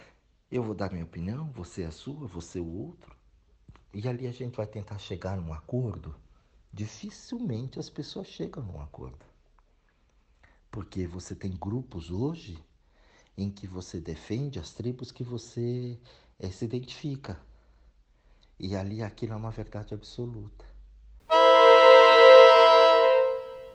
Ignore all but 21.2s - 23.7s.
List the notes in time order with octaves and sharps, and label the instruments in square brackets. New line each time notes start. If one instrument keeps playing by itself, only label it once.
[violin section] A#4 C5 [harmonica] E5 B5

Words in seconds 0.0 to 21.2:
Eu vou dar minha opinião, você a sua, você o outro. E ali a gente vai tentar chegar num acordo. Dificilmente as pessoas chegam num acordo. Porque você tem grupos hoje em que você defende as tribos que você é, se identifica. E ali aquilo é uma verdade absoluta.